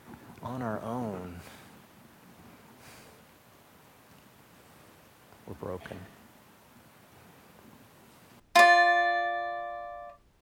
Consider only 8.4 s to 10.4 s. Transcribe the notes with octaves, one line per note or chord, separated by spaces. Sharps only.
F4 D5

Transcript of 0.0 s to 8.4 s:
on our own, we're broken.